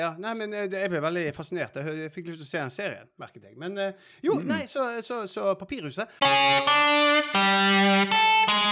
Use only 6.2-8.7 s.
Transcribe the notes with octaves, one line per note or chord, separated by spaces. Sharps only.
C#4 G#4
D4
G3
A4
G#3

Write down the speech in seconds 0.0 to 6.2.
ja. Nei, men Jeg ble veldig fascinert. Jeg fikk lyst til å se en serie, merket jeg. Men jo, nei, så, så, så Papirhuset.